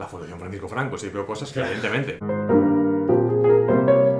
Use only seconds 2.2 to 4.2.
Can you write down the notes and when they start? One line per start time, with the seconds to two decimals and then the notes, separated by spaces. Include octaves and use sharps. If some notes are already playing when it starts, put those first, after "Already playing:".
Already playing: G#2 D#3 G#3
2.29 C5
2.49 G2 D#3 G3 A#3 A#4
3.09 A#2 F3 C4 G4
3.29 G#4
3.44 G#4
3.49 A#4
3.68 C3 G3 A#3 C5
3.88 C#5